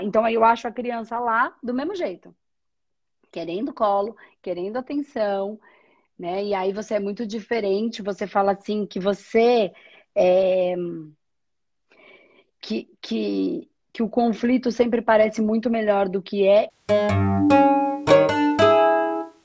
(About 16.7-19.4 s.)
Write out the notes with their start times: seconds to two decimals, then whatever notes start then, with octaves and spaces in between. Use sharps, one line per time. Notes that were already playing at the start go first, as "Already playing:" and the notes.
16.89 G#3
17.09 G2
17.50 C#4
18.07 D#3 F#4 C#5
18.29 D4
18.59 E4 G#4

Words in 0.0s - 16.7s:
Então aí eu acho a criança lá do mesmo jeito. querendo colo, querendo atenção, né? E aí você é muito diferente, você fala assim que você é, que, que, que o conflito sempre parece muito melhor do que é.